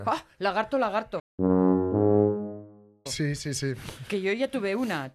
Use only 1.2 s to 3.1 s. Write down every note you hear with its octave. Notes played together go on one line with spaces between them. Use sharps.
F#2
G#2